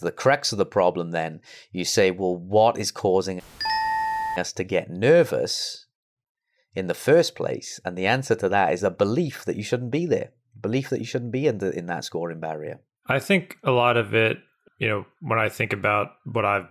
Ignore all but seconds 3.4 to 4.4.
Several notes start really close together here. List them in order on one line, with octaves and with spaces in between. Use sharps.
A6 A5 A#6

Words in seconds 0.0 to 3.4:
the crux of the problem then. You say, well, what is causing